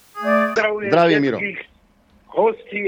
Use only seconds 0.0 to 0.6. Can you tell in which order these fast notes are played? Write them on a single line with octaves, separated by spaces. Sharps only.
G#4 A3 D5